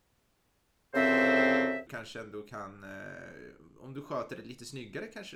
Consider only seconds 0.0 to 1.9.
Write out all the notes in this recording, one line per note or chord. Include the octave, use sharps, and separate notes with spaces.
C2 F2 C#3 C4 C5 E5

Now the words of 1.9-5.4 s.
kanske ändå kan... Eh, om du sköter det lite snyggare kanske